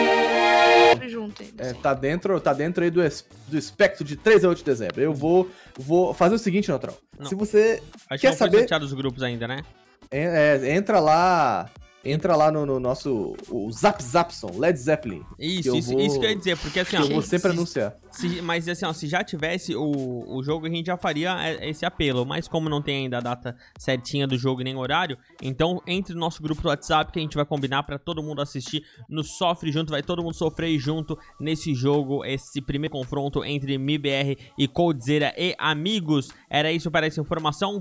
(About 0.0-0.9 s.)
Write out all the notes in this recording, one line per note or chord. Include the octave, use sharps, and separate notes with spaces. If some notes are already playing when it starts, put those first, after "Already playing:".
Already playing: A#3 D#4 G4 A#4 D#5
F4 A#4 D#5 G#5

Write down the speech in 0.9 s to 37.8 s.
sofre junto ainda. É, tá dentro, tá dentro aí do, es- do espectro de 3 a 8 de dezembro. Eu vou, vou fazer o seguinte, Neutral. Não. Se você Acho Quer que não foi saber? sorteado os grupos ainda, né? é, é, entra lá, entra lá no, no nosso o Zap Zapson, Led Zeppelin, Isso, eu isso, vou- isso que eu ia dizer, porque assim, que ó, eu vou sempre se- anunciar. Se- mas assim, ó, se já tivesse o, o jogo, a gente já faria é, esse apelo. Mas como não tem ainda a data certinha do jogo e nem horário, então entre no nosso grupo do WhatsApp que a gente vai combinar pra todo mundo assistir no Sofre Junto, vai todo mundo sofrer junto nesse jogo, esse primeiro confronto entre MIBR e Coldzera e amigos. Era isso para essa informação.